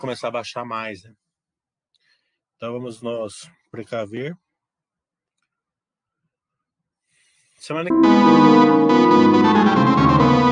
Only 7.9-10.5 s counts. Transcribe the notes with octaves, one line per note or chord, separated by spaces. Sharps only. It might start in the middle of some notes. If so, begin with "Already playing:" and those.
Already playing: C4 E4
G#3 B3
D#3
A#3
C#4
F3 B3
G#2 B3
F#3 B3
A3
G#3 A3
G3
C#3 C4
C4
D#2 C#4
C4
A#3 B3